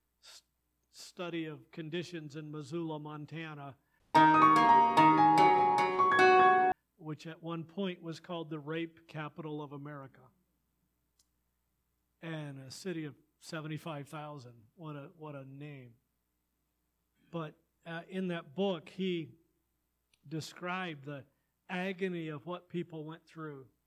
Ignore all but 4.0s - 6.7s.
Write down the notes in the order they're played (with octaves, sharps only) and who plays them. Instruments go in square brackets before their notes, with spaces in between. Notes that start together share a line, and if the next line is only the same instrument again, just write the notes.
[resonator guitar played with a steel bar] D#3 [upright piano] A#5
[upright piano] D#6
C#6
[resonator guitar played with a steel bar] A#3
[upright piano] A#5
[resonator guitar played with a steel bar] D#3 [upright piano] A#5
[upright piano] G#5
[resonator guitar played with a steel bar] F#3 [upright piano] G#5
[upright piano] G#5
[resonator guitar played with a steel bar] F#3
[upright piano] C#6
G#6
[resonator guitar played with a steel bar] F#4 [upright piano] F#6
[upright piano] G#6